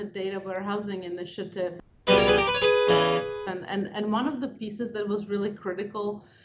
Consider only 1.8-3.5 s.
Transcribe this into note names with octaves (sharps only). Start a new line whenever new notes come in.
C#2 B2 G3 B4 D#5
A#4 C#5
G#4 B4
G4 A#4
B4
C#5
G#4 B4
E2 C#3 E3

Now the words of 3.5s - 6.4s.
And, and, and one of the pieces that was really critical